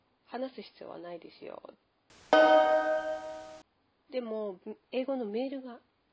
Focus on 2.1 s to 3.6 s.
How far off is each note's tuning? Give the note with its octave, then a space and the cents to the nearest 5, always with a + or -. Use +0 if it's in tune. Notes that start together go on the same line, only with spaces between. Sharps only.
D#4 +15 D#5 +0 F#5 +35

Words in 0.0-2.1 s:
話す必要はないですよ。